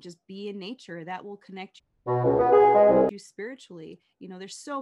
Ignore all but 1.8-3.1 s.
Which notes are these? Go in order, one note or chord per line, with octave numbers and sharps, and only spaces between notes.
B2
C#2
B3
G#4
G#3
C2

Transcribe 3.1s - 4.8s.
you spiritually. You know, there's so